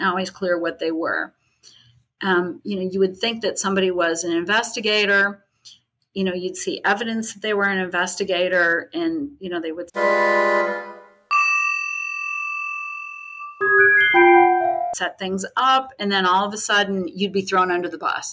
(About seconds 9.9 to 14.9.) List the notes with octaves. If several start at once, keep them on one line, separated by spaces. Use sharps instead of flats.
G3 G#3 F4 B4
D6 E7
G4 D#6 G#6
F#6 G#6 D7
C7 G7
F4 G5 B5 G6 C7 D7
F#5
E5 F5